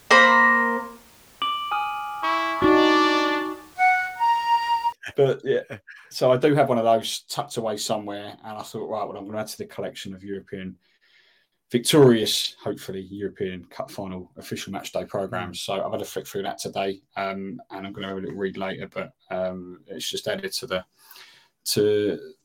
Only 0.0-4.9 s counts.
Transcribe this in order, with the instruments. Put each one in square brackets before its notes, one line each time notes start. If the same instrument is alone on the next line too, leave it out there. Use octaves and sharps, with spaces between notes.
[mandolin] A#3 C5 A#5 B5
[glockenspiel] D6 D7 F#7
G#5 D#6 F6
[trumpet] E4 [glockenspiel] C#6
[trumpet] D4 [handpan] D#4 F#4 [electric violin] D5 [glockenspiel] C#6
[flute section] F#5
A#5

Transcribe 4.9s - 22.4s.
but yeah, so I do have one of those tucked away somewhere, and I thought, right, well, I'm going to add to the collection of European victorious, hopefully European Cup final official match day program. So I've had a flick through that today, um, and I'm going to have a little read later. But um, it's just added to the to